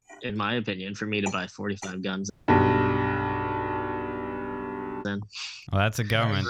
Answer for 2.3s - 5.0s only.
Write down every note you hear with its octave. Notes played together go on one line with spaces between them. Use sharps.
B1 G2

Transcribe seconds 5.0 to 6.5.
In Well, that's a government.